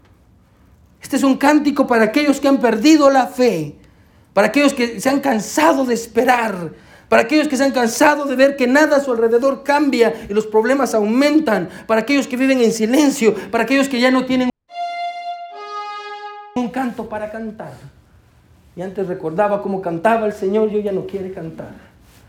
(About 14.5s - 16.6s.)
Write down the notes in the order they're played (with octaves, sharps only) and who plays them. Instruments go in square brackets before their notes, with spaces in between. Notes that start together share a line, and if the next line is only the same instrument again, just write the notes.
[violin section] F5
G#4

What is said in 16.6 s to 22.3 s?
un canto para cantar. Y antes recordaba cómo cantaba el Señor, yo ya no quiere cantar.